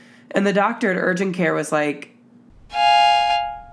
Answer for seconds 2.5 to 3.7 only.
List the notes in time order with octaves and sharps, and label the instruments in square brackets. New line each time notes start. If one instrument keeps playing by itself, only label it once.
[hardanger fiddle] F5 G#5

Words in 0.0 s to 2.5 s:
And the doctor at urgent care was like